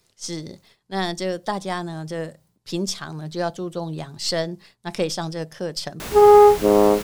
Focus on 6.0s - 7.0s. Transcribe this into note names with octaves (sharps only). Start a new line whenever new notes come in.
G#4
G#2